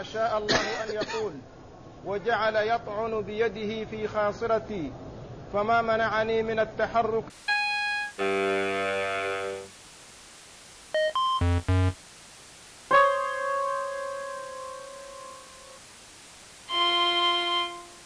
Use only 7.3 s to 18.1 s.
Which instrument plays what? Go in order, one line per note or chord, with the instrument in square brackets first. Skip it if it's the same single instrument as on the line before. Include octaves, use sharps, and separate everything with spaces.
[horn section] G#5
G2
[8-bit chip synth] D#5
C6
F2
F#2
[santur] C5 C#5 D#6
[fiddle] F4 C6